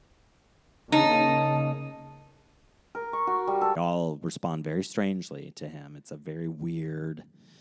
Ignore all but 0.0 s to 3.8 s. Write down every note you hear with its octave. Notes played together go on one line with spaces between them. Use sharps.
C#3 A#3 D#4 A5
A#4
C#6
F#4
G3
A4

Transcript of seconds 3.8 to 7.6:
all respond very strangely to him. It's a very weird